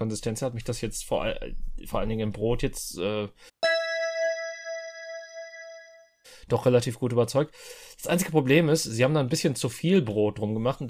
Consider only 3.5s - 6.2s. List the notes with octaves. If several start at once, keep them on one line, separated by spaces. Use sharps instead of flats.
E5 G#6 B6